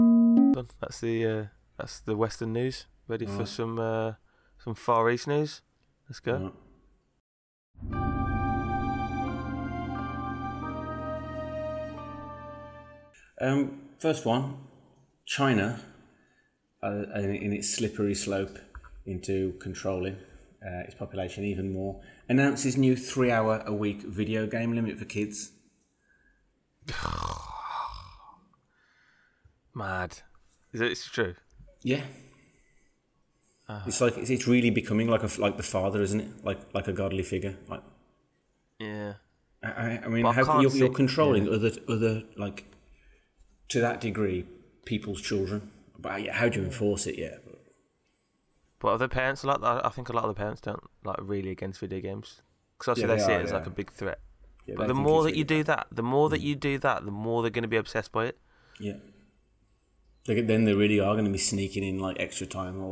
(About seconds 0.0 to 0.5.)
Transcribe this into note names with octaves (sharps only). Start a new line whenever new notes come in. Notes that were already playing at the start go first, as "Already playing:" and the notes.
Already playing: A#3
C#4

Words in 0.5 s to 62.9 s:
one. That's the uh, that's the Western news. Ready for Alright. some uh, some Far East news? Let's go. Um, first one, China, uh, in, in its slippery slope into controlling uh, its population even more, announces new three-hour-a-week video game limit for kids. Mad. Is it? It's true. Yeah. Uh-huh. It's like it's, it's really becoming like a like the father, isn't it? Like like a godly figure. Like Yeah. I, I- mean, I how you're, you're controlling other other like to that degree people's children. But how do you enforce it? Yeah, but other parents like that. I think a lot of the parents don't like really against video games because obviously Yeah, they, they see are, it as like a big threat. yeah, But the more that you do that, the more that mm. you do that, the more they're going to be obsessed by it. yeah. They, then they really are going to be sneaking in like extra time. Oh,